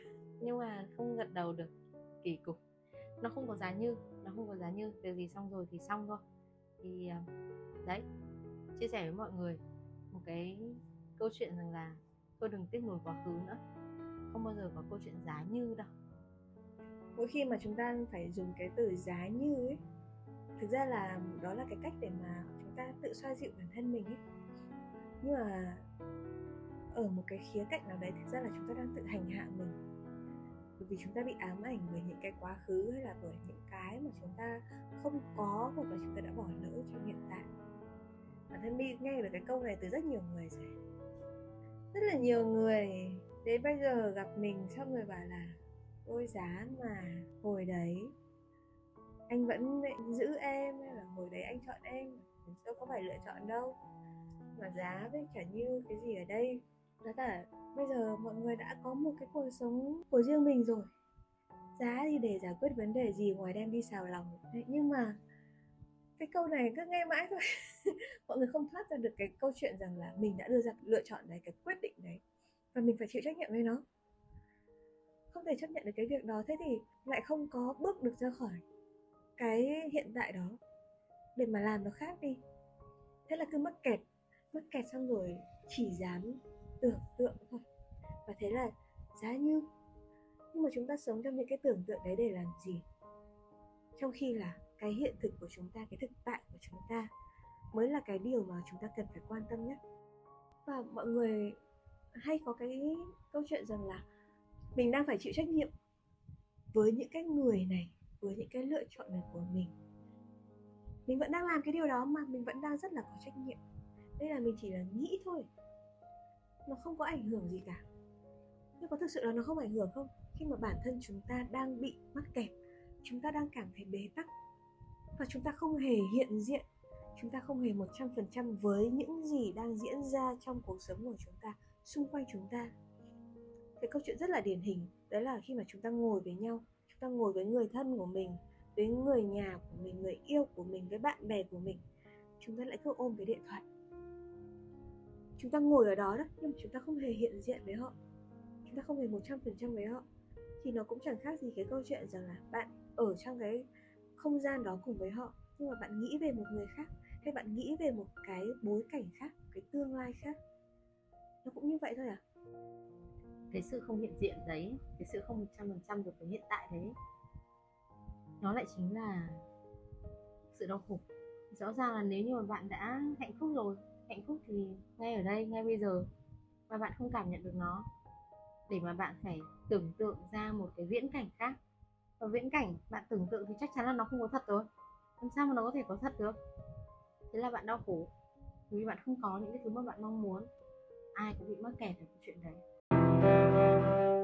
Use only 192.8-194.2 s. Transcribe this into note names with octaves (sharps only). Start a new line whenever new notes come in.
F2 C3 E3
G3
G3
G3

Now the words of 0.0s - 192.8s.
Nhưng mà không gật đầu được. Kỳ cục. Nó không có giá như, nó không có giá như. Việc gì xong rồi thì xong thôi. Thì à, đấy chia sẻ với mọi người một cái câu chuyện rằng là tôi đừng tiếc nuối quá khứ nữa, không bao giờ có câu chuyện giá như đâu. Mỗi khi mà chúng ta phải dùng cái từ giá như ấy, thực ra là đó là cái cách để mà chúng ta tự xoa dịu bản thân mình ấy. Nhưng mà ở một cái khía cạnh nào đấy, thực ra là chúng ta đang tự hành hạ mình. Bởi vì chúng ta bị ám ảnh bởi những cái quá khứ hay là bởi những cái mà chúng ta không có hoặc là chúng ta đã bỏ lỡ trong hiện tại bản thân mi nghe được cái câu này từ rất nhiều người rồi. Rất là nhiều người đến bây giờ gặp mình xong rồi bảo là ôi giá mà hồi đấy anh vẫn giữ em hay là hồi đấy anh chọn em? Đâu có phải lựa chọn đâu. Mà giá với cả như cái gì ở đây đó là bây giờ mọi người đã có một cái cuộc sống của riêng mình rồi. Giá thì để giải quyết vấn đề gì ngoài đem đi xào lòng. Đấy, nhưng mà cái câu này cứ nghe mãi thôi. mọi người không thoát ra được cái câu chuyện rằng là mình đã đưa ra, lựa chọn đấy, cái quyết định đấy. Và mình phải chịu trách nhiệm với nó. Không thể chấp nhận được cái việc đó. Thế thì lại không có bước được ra khỏi cái hiện tại đó để mà làm nó khác đi. Thế là cứ mắc kẹt mắc kẹt xong rồi chỉ dám tưởng tượng thôi. Và thế là giá như, nhưng mà chúng ta sống trong những cái tưởng tượng đấy để làm gì? Trong khi là cái hiện thực của chúng ta, cái thực tại của chúng ta mới là cái điều mà chúng ta cần phải quan tâm nhất. Và mọi người hay có cái câu chuyện rằng là mình đang phải chịu trách nhiệm với những cái người này, với những cái lựa chọn này của mình. Mình vẫn đang làm cái điều đó mà mình vẫn đang rất là có trách nhiệm. Đây là mình chỉ là nghĩ thôi. Nó không có ảnh hưởng gì cả. Nhưng có thực sự là nó không ảnh hưởng không? Khi mà bản thân chúng ta đang bị mắc kẹt, chúng ta đang cảm thấy bế tắc và chúng ta không hề hiện diện chúng ta không hề một trăm phần trăm với những gì đang diễn ra trong cuộc sống của chúng ta, xung quanh chúng ta. Cái câu chuyện rất là điển hình, đó là khi mà chúng ta ngồi với nhau, chúng ta ngồi với người thân của mình, với người nhà của mình, người yêu của mình, với bạn bè của mình. Chúng ta lại cứ ôm cái điện thoại. Chúng ta ngồi ở đó đó, nhưng mà chúng ta không hề hiện diện với họ. Chúng ta không hề một trăm phần trăm với họ. Thì nó cũng chẳng khác gì cái câu chuyện rằng là bạn ở trong cái không gian đó cùng với họ nhưng mà bạn nghĩ về một người khác, hay bạn nghĩ về một cái bối cảnh khác, cái tương lai khác? Nó cũng như vậy thôi à? Cái sự không hiện diện đấy, cái sự không một trăm phần trăm được với hiện tại đấy, nó lại chính là sự đau khổ. Rõ ràng là nếu như mà bạn đã hạnh phúc rồi, hạnh phúc thì ngay ở đây, ngay bây giờ, mà bạn không cảm nhận được nó, để mà bạn phải tưởng tượng ra một cái viễn cảnh khác. Và viễn cảnh bạn tưởng tượng thì chắc chắn là nó không có thật rồi làm sao mà nó có thể có thật được? Thế là bạn đau khổ. Vì bạn không có những cái thứ mà bạn mong muốn. Ai cũng bị mắc kẹt ở chuyện đấy.